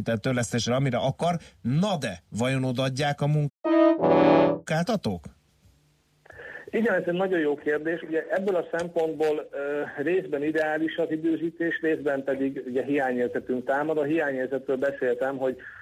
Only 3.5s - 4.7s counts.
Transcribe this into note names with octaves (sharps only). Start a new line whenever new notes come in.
D#4 E4 D#5
E2 G2 B2 E3 F#3 D4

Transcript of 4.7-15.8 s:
munkáltatók? Igen, ez egy nagyon jó kérdés. Ugye ebből a szempontból uh, részben ideális az időzítés, részben pedig ugye hiányérzetünk támad. A hiányérzetről beszéltem, hogy,